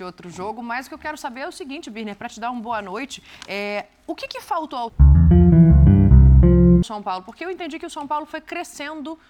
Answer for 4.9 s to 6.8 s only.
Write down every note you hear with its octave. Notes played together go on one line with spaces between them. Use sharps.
C#2
E2
F3
E3
C#2
G2
C2
F3